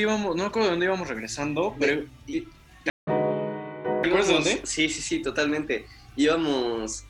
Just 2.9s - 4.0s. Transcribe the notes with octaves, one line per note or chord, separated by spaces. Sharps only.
D3 G#3 D#4 F#4 B4
G#3 D#4 F#4 B4